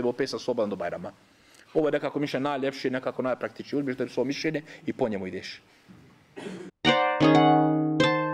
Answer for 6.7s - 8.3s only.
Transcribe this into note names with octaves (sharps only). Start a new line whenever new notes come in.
C5 D5 F#5 A#5
D#3 C#4 G#4
F#5
C5 A5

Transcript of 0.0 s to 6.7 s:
opesa slobodan do Bajrama. Ovo je nekako mišljenje najljepše, nekako najpraktičnije. Uzmiš da je svoje mišljenje i po njemu ideš.